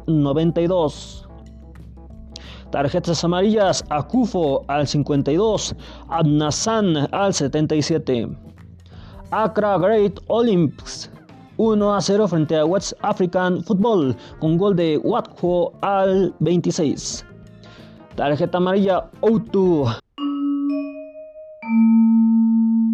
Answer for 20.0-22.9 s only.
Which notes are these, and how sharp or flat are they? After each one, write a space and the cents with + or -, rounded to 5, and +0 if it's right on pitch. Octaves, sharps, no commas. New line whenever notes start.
C#4 +35
D#5 -5
A3 +45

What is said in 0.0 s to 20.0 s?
92. Tarjetas amarillas, Akufo al 52, Abnasan al 77. Accra Great Olympics 1 a 0 frente a West African Football con gol de Watco al 26. Tarjeta amarilla Outu